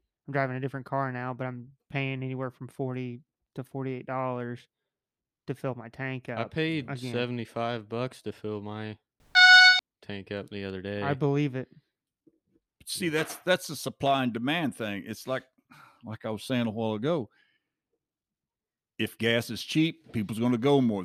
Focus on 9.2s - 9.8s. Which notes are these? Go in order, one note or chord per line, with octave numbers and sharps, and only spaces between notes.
F#5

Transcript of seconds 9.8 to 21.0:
tank up the other day. I believe it. See, that's that's the supply and demand thing. It's like like I was saying a while ago. If gas is cheap, people's going to go more.